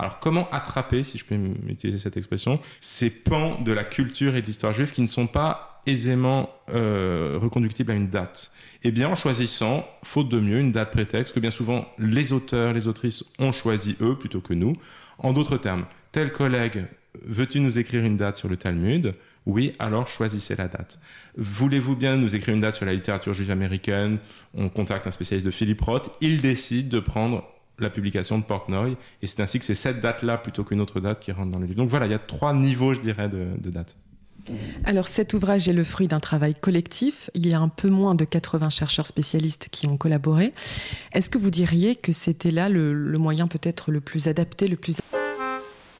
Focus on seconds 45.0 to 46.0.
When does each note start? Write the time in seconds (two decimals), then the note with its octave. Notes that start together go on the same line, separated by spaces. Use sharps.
45.13 D4 G#4 C5
45.38 C4